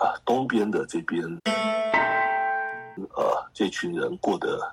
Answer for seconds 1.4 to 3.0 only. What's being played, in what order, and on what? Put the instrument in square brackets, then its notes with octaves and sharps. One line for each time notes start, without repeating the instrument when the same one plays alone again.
[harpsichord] A3
[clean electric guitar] A4 A#5 C6 [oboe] G5 [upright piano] B6